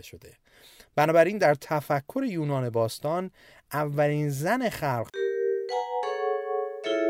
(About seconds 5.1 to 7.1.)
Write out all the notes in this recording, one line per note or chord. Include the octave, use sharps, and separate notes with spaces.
G4 A#4
B4 F#5 G#5 A#5
G#4 A4 C#5 F#5 C#6
E4 F4 G#4 A4 C#5 E5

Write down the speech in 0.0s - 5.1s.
شده. بنابراین در تفکر یونان باستان اولین زن خلق